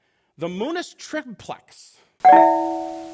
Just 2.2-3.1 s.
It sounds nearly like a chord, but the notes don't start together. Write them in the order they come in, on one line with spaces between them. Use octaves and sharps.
F#5 D5 E4 E5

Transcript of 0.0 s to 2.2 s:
The munus triplex,